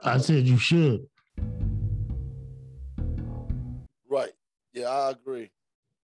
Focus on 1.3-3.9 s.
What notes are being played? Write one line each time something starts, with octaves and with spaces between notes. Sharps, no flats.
E2 A2
G1 A2
C2
D#1
D#1
B2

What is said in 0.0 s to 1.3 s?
I said you should.